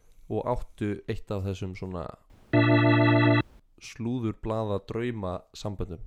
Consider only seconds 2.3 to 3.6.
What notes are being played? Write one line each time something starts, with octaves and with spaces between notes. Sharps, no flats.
A#2 D4 E5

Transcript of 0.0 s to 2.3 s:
og áttu eitt af þessum svona